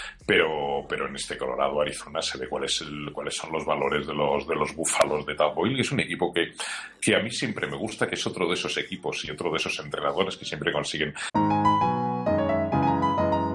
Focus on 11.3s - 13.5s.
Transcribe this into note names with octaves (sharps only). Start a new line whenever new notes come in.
G#2 D#3 G#3 A#5
G#5
B5
B2 F#3 G#5
F#2 D#3 G#3 D#5
C#5
E5
F#2 C#3 E3 G#3 G#5
G#5
A#5
B5
F#2 E3 G#3 D#5
A#5